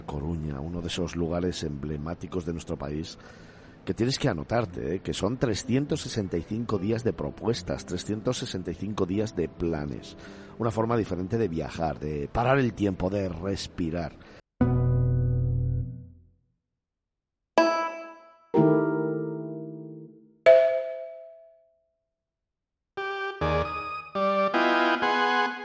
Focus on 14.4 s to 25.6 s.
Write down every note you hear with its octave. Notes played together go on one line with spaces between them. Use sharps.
F1 E2 B2 B3
E4
D#3 A3 E4 G4 A#4
C5 E5
G4
D#2 G#4 D5
D#6
G3 D5
B3 E4 F4 D#5 G5 G#5
B3 G#4 F#5 G#5 C6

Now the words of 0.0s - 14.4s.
Coruña, uno de esos lugares emblemáticos de nuestro país que tienes que anotarte, ¿eh? que son 365 días de propuestas, 365 días de planes, una forma diferente de viajar, de parar el tiempo, de respirar,